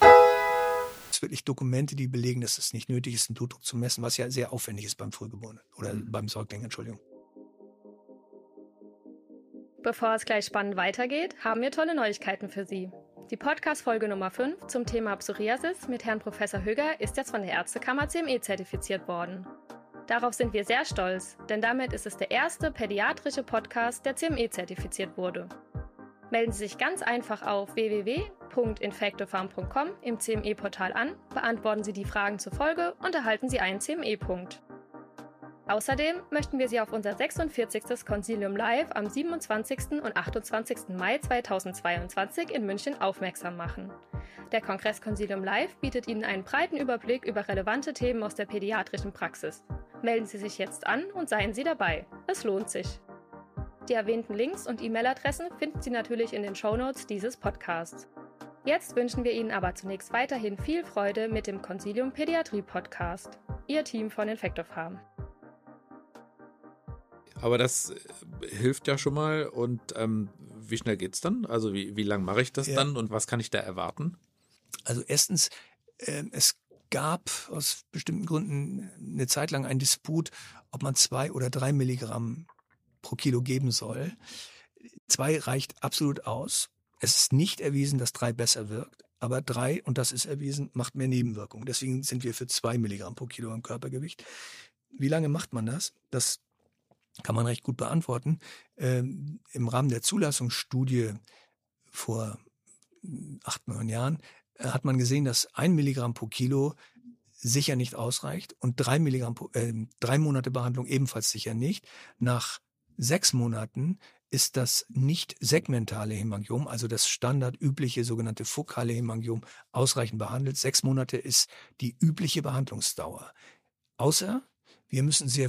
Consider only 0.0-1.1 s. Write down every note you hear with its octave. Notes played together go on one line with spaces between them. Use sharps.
G#4 B4 E5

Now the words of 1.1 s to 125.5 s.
es wirklich Dokumente, die belegen, dass es nicht nötig ist, den Blutdruck zu messen, was ja sehr aufwendig ist beim Frühgeborenen oder mhm. beim Säugling, Entschuldigung. Bevor es gleich spannend weitergeht, haben wir tolle Neuigkeiten für Sie. Die Podcast-Folge Nummer 5 zum Thema Psoriasis mit Herrn Professor Höger ist jetzt von der Ärztekammer CME zertifiziert worden. Darauf sind wir sehr stolz, denn damit ist es der erste pädiatrische Podcast, der CME zertifiziert wurde. Melden Sie sich ganz einfach auf www.infectofarm.com im CME-Portal an, beantworten Sie die Fragen zur Folge und erhalten Sie einen CME-Punkt. Außerdem möchten wir Sie auf unser 46. Consilium Live am 27. und 28. Mai 2022 in München aufmerksam machen. Der Kongress Consilium Live bietet Ihnen einen breiten Überblick über relevante Themen aus der pädiatrischen Praxis. Melden Sie sich jetzt an und seien Sie dabei. Es lohnt sich. Die erwähnten Links und E-Mail-Adressen finden Sie natürlich in den Shownotes dieses Podcasts. Jetzt wünschen wir Ihnen aber zunächst weiterhin viel Freude mit dem Consilium Pädiatrie Podcast. Ihr Team von Infector Farm. Aber das äh, hilft ja schon mal. Und ähm, wie schnell geht's dann? Also wie, wie lang mache ich das ja. dann und was kann ich da erwarten? Also erstens, äh, es gab aus bestimmten Gründen eine Zeit lang einen Disput, ob man zwei oder drei Milligramm pro Kilo geben soll. Zwei reicht absolut aus. Es ist nicht erwiesen, dass drei besser wirkt, aber drei, und das ist erwiesen, macht mehr Nebenwirkungen. Deswegen sind wir für zwei Milligramm pro Kilo im Körpergewicht. Wie lange macht man das? Das kann man recht gut beantworten. Ähm, Im Rahmen der Zulassungsstudie vor acht, neun Jahren äh, hat man gesehen, dass ein Milligramm pro Kilo sicher nicht ausreicht und drei Milligramm, äh, drei Monate Behandlung ebenfalls sicher nicht. Nach sechs Monaten ist das nicht segmentale Hämangiom, also das standardübliche sogenannte fokale Hämangiom, ausreichend behandelt. Sechs Monate ist die übliche Behandlungsdauer. Außer wir müssen sehr